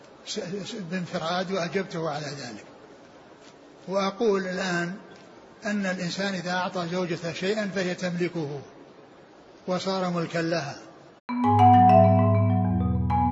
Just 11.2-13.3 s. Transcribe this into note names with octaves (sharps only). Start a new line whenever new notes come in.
B3
G#2 G#5
B3 F#5
F#3 F#5
G#2 E5
B3
G#2
B3
F#3
E2
B2
B3
B3 G#5